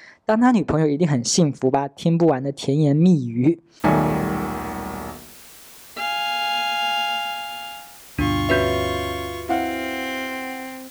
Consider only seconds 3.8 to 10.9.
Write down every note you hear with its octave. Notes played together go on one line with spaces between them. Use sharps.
D#1 B1 D#3 G3 A3 G#5
F5 G#5
D2 G2 B2 D4 F4 C#6
C#4 F#4 B4 E5 G6
C4 E4 F5 F#5